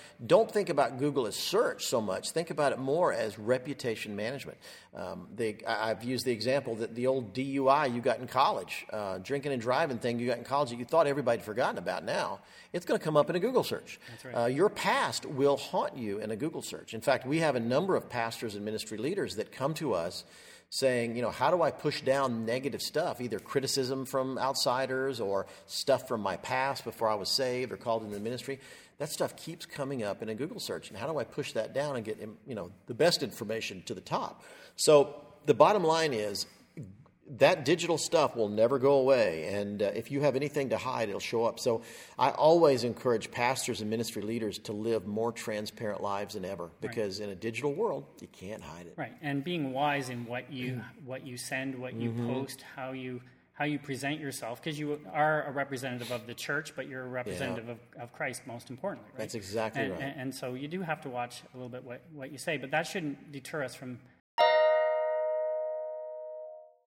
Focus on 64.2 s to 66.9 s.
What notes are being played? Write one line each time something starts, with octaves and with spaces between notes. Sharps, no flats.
B4 D#5 F5 A#5